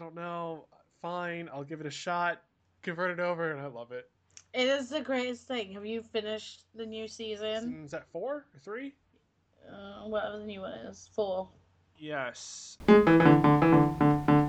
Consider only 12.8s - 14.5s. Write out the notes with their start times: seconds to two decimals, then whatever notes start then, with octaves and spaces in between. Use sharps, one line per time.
12.88 G#3
13.07 E3
13.20 E3
13.25 D3
13.44 D3
13.62 E3
13.72 D3
14.01 D3
14.28 D3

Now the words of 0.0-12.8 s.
don't know. Fine, I'll give it a shot. Convert it over, and I love it. It is the greatest thing. Have you finished the new season? Is that four or three? Uh, whatever the new one is. Four. Yes,